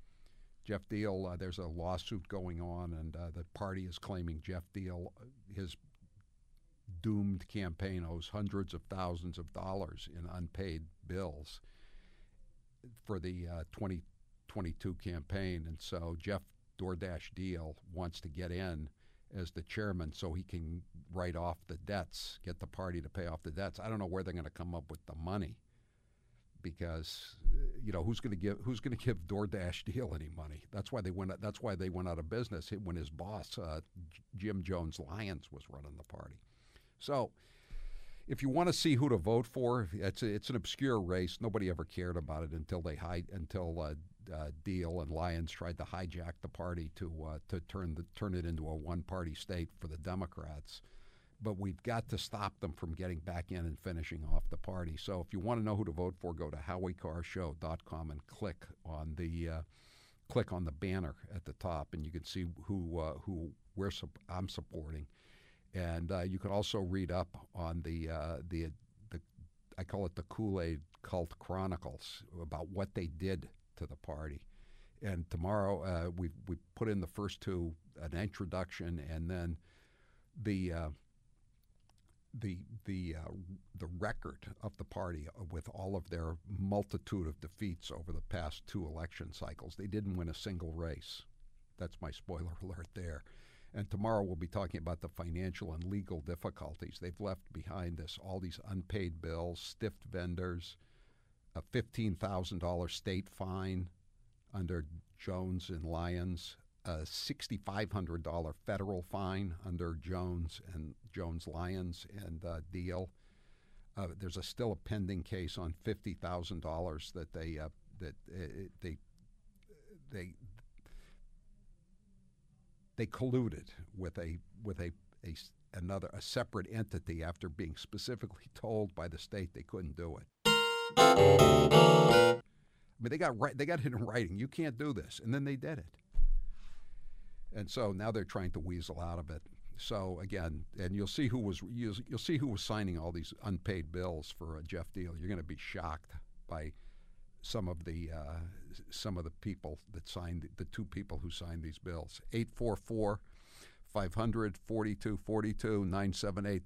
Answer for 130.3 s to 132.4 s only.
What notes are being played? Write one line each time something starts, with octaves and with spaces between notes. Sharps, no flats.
A#4 A#5 C6
B3 C4 E4 F4 A4
G2 C#3
D2 C3 D#5 E5
D3 E3 F#3 A#3
A#2 A#4 B4